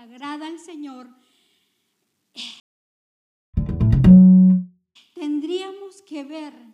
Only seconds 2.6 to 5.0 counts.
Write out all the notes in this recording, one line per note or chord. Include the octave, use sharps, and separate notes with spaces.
D3
E2
A2
C#3
F#3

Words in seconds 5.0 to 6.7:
tendríamos que ver